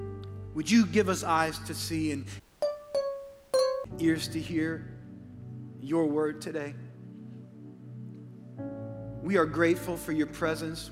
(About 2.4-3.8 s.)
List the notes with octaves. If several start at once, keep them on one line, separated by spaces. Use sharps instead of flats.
D5
C#5
C5
C#5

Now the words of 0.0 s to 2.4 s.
Would you give us eyes to see and